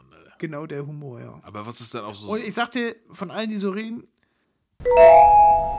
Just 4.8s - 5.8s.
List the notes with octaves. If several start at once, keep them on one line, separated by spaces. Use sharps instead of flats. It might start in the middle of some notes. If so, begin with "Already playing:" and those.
B4
A#5
E5
F5
G#5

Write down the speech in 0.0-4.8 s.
Genau der Humor, ja. Aber was ist denn auch so. Und ich sagte, von allen, die so reden,